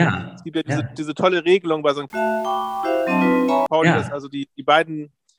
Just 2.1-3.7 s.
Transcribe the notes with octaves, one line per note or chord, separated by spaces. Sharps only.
A3 F#4 E5 F5 A5
G5 B5 C#6 D6
E4 F#4 G4 C5 E5 F5
F#3 C4 D4 D#5 A5
C4 D#4 F4 B4
C#5 E5 G#5 A#5 B5 C#6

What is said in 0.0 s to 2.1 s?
ja. Es gibt ja diese, ja. diese tolle Regelung bei St.